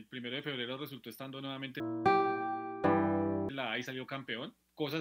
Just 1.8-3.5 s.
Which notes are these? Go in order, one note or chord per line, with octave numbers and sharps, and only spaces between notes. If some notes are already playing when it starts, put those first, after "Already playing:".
Already playing: A#2 E4
G4
G2 E3 G3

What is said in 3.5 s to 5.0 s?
en la A y salió campeón. Cosas